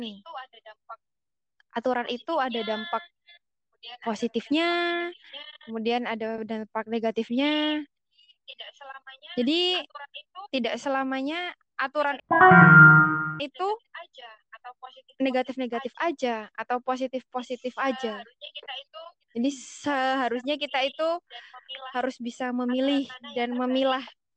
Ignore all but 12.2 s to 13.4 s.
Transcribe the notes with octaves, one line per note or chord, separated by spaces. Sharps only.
E4
F#4
F3
D#3